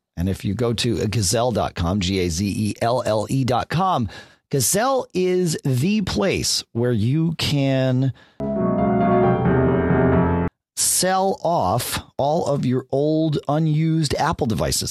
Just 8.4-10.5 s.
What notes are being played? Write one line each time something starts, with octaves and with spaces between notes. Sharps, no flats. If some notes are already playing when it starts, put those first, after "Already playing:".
Already playing: C#2 E5
B2 F#3
C#2 F5
F#5
B2 F#3 F5
F5
F1 G5
E2 C3
F1
E2 C3
F2